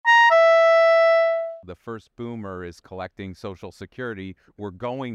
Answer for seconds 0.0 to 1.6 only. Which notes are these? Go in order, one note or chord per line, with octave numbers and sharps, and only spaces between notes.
A#5
E5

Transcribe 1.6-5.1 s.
the first boomer is collecting Social Security. We're going